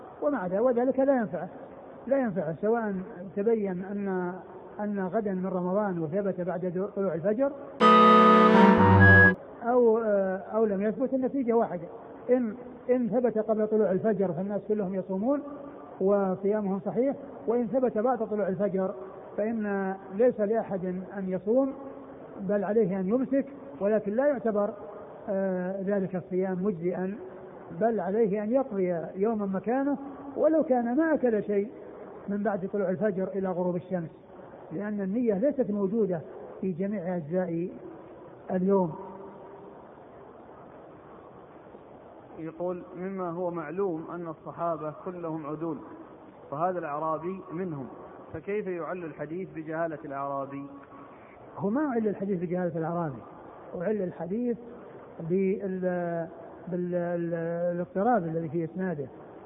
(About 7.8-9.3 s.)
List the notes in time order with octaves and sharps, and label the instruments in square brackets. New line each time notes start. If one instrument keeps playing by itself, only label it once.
[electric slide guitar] F#3 B4 [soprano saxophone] A3 [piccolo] D#6
[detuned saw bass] G3 [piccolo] A#5
[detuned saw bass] G2 [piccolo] A#5
[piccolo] G#6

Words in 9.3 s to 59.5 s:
أو أو لم يثبت النتيجة واحدة. إن إن ثبت قبل طلوع الفجر فالناس كلهم يصومون وصيامهم صحيح وإن ثبت بعد طلوع الفجر فإن ليس لأحد أن يصوم بل عليه أن يمسك ولكن لا يعتبر آه، ذلك الصيام مجزئا. بل عليه أن يقضي يوما مكانه ولو كان ما أكل شيء من بعد طلوع الفجر إلى غروب الشمس لأن النية ليست موجودة في جميع أجزاء اليوم. يقول مما هو معلوم أن الصحابة كلهم عدول فهذا الأعرابي منهم فكيف يعل الحديث بجهالة الأعرابي؟ هو ما أعل الحديث بجهالة الأعرابي أعل الحديث بال بالاضطراب الذي في إسناده